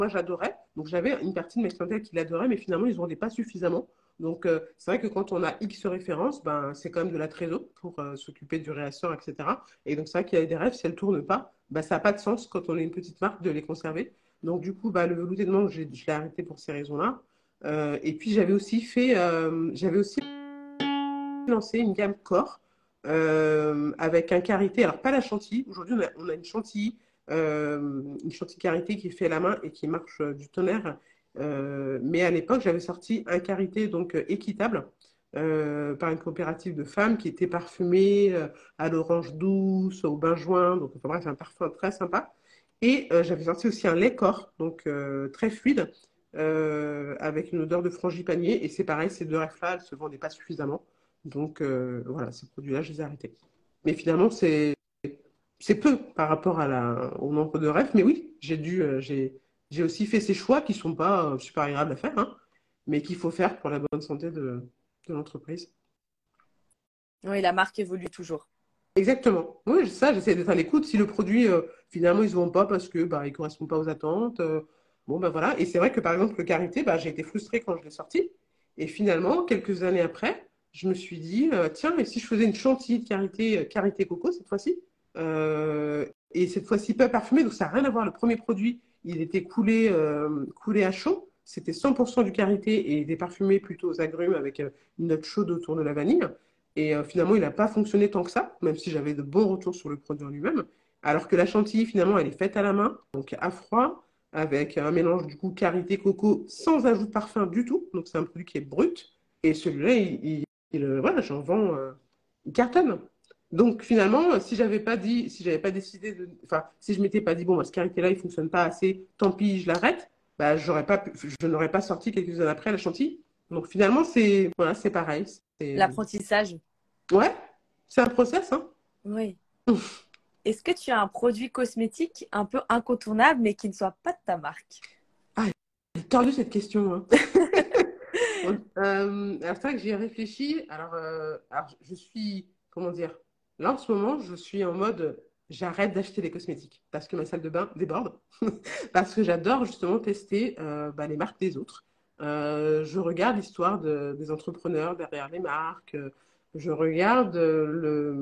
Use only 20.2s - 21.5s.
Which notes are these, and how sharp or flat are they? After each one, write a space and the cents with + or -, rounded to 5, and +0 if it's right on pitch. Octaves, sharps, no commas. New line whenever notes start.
C#4 +45
C#4 +30